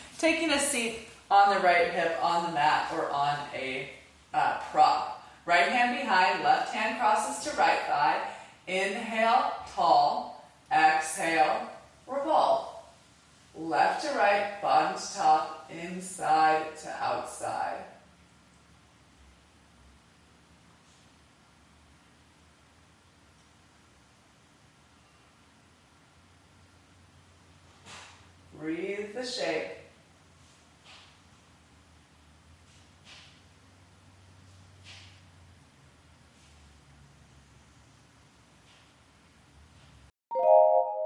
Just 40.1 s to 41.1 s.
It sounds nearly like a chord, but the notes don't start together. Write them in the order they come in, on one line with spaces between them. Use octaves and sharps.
A#5 C5 F5 D#5 G#5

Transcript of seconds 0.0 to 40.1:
taking a seat on the right hip on the mat or on a uh, prop. Right hand behind, left hand crosses to right thigh. Inhale, tall. Exhale, revolve. Left to right, bottom to top, inside to outside. Breathe the shape.